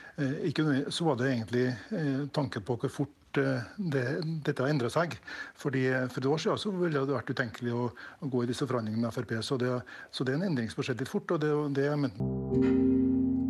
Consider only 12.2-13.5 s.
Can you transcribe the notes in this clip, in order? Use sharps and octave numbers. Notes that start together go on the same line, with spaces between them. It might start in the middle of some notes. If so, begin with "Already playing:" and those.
Already playing: C2 C3 G3
F2 C3 A#3 G4